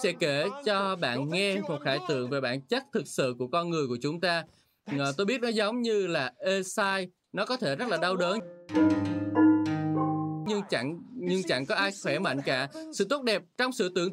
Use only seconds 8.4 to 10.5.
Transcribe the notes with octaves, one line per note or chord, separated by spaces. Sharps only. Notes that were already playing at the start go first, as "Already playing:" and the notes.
Already playing: F3
G#2
G2 D#4 B4 D#5
G#2
F3
D#4 B4 F5 B5
D#3
G4 C5 G5 C6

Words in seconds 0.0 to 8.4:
sẽ kể cho bạn nghe một khải tượng về bản chất thực sự của con người của chúng ta. À, tôi biết nó giống như là Esai nó có thể rất là đau đớn